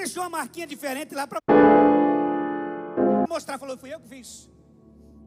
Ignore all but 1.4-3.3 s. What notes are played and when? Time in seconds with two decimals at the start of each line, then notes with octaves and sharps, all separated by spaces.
1.48 F3 A3 D4 G#4 B4
2.97 G#3 C4 F4